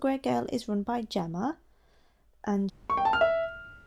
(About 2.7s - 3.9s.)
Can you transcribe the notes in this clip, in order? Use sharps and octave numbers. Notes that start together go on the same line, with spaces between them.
C#6
G5
A5
F6
E5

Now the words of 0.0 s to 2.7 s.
Grey Girl is run by Gemma, and